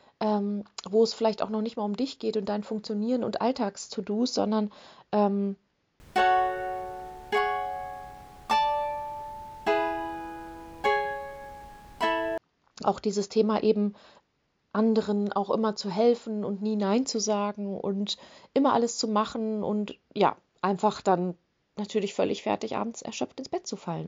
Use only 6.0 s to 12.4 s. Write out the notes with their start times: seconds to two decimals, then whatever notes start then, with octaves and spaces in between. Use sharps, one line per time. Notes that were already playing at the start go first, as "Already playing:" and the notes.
6.16 F#4 A4 C#5 F#5
7.32 G#4 C#5 F#5 C#6
8.50 D5 A5 D6
9.66 E4 G#4 B4
10.84 G#4 C#5 G#5
12.01 E4 A4 E5 B5